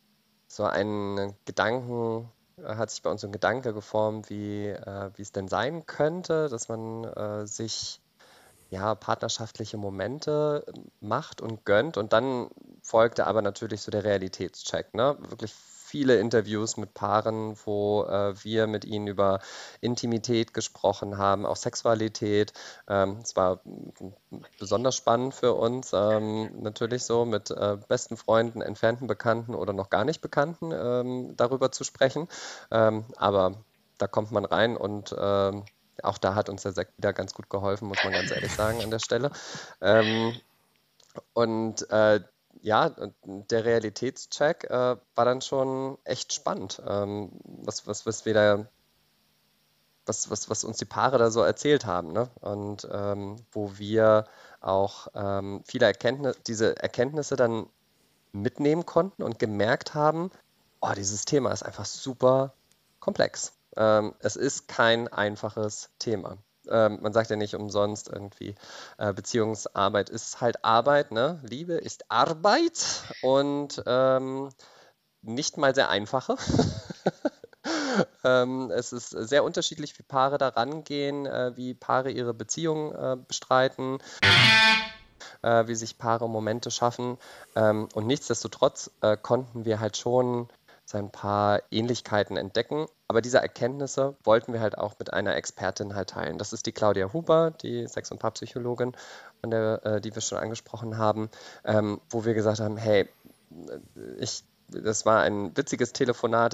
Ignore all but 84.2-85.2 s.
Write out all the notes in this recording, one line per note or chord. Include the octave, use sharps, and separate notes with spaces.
G2
F3
B2
A3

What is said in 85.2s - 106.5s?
äh, wie sich Paare Momente schaffen. Ähm, und nichtsdestotrotz äh, konnten wir halt schon ein paar Ähnlichkeiten entdecken. Aber diese Erkenntnisse wollten wir halt auch mit einer Expertin halt teilen. Das ist die Claudia Huber, die Sex- und Paarpsychologin, von der, äh, die wir schon angesprochen haben, ähm, wo wir gesagt haben, hey, ich das war ein witziges Telefonat.